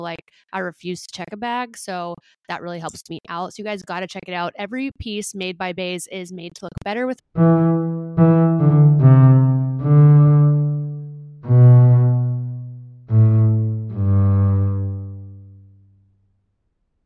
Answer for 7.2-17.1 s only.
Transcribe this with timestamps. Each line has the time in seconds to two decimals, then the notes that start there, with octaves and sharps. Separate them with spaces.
7.37 E3
8.18 E3
8.60 D3
9.01 C3
9.82 D3
11.46 B2
13.10 A2
13.93 G2